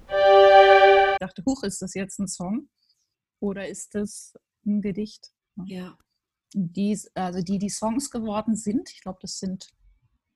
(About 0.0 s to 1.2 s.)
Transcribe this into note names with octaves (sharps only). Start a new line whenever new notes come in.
G4 D5 G5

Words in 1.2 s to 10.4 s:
dachte, huch, ist das jetzt ein Song oder ist das ein Gedicht? Ja. Die, also die, die Songs geworden sind, ich glaube, das sind